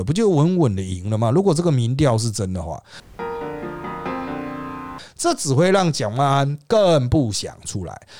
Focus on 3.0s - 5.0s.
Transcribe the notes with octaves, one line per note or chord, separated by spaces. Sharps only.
F2 A#4
D3
F3
F2
F2 C4
D3